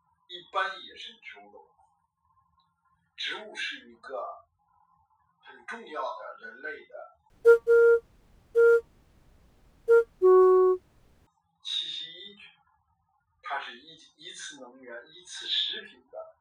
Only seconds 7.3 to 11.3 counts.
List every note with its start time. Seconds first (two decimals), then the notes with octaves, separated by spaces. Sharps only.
7.45 A#4
7.67 A#4
8.56 A#4
9.88 A#4
10.22 F#4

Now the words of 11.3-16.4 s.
栖息依据，它是一一次能源、一次食品的